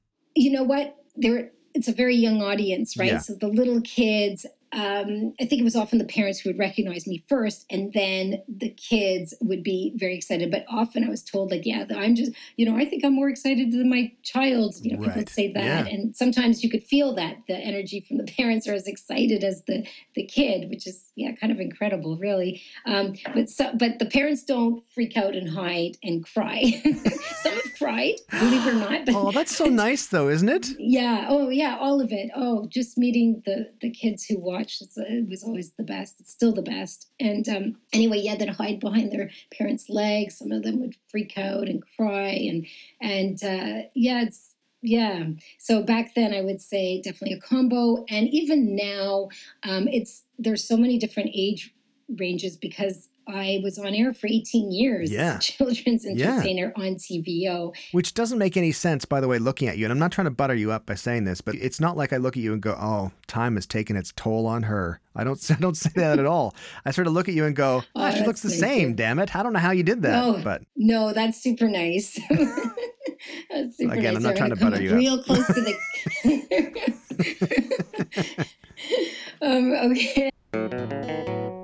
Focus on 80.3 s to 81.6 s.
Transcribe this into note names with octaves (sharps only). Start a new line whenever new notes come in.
A2 F#3
B2
A2
C#3
B3
D#3
A2 F#3